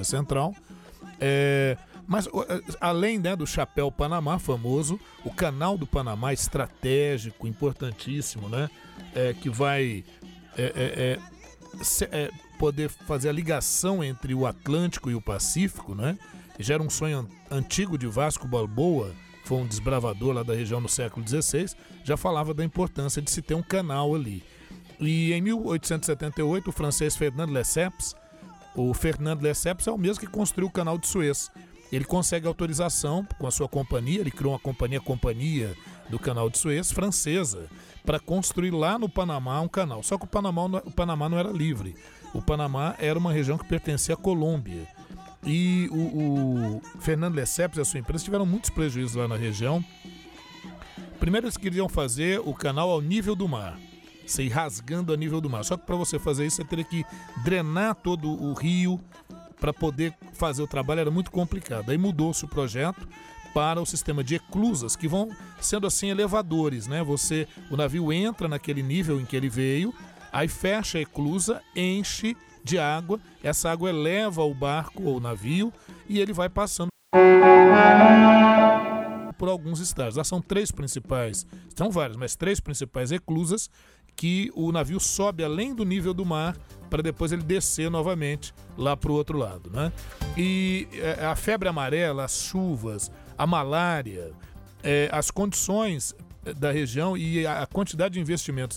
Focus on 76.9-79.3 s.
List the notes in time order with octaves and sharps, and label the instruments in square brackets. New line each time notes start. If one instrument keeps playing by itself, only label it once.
[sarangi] F#3 [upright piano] A5
[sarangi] F#3 [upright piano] G#5
[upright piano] A5
[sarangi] G#3 [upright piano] G#5
[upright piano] F#5
[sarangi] A3 [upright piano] E5
[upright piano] E5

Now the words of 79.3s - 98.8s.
por alguns estágios. Lá são três principais, são várias, mas três principais eclusas que o navio sobe além do nível do mar para depois ele descer novamente lá para o outro lado, né? E é, a febre amarela, as chuvas, a malária, é, as condições da região e a quantidade de investimentos